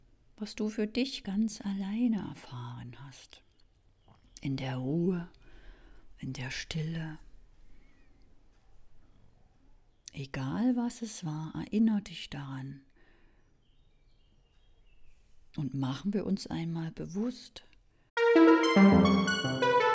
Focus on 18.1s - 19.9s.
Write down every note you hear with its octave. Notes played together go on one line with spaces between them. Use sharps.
A#4
E4
A#4
C6
G3
F2
C#6
F#6
C3
B4
A4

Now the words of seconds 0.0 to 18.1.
was du für dich ganz alleine erfahren hast. In der Ruhe in der Stille. Egal was es war, erinnere dich daran. Und machen wir uns einmal bewusst,